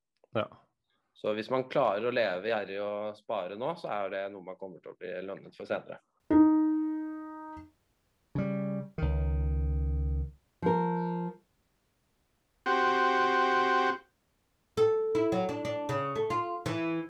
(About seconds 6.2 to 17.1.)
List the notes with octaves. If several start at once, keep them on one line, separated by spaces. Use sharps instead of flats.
D#4
C#3 G3
C#2 D#3
F3 A#4
C4 F#4 G4
A4
E4
F#3
D4
D4
C#3
A3
F4
E3